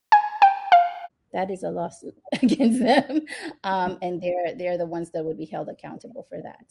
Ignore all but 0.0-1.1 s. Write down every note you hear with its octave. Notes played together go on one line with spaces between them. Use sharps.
G#5
G5
F5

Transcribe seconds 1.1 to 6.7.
that is a lawsuit against them, um, and they're they're the ones that would be held accountable for that.